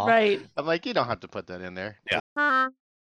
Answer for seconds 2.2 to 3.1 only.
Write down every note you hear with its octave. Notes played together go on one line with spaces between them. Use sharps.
D4
C4